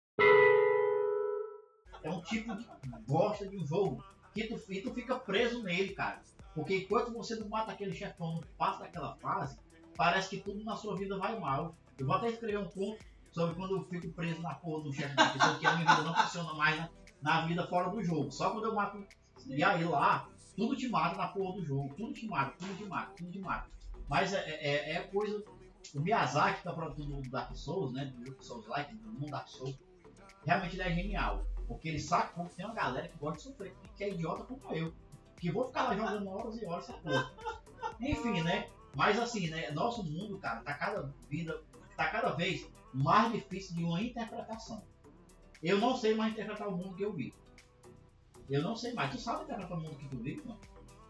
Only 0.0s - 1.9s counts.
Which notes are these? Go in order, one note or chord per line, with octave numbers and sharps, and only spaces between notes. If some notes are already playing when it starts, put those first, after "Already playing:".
G#4 A4 B4